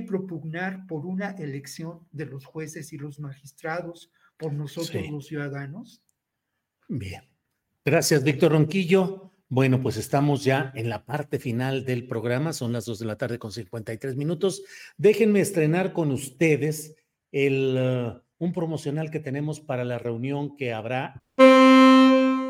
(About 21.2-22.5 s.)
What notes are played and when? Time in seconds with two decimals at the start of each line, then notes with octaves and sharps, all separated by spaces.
21.39 C4